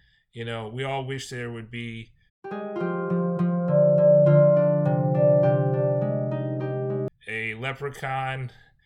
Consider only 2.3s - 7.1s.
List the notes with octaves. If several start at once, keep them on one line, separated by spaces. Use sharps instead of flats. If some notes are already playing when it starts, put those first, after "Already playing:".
G4
G#3 G#4
F3 F4 G4
F3
F3
D3
D3
D3 F4
D4
C3
D4
C3 G4
D4
G#3
D#4
D#4 G4
G#3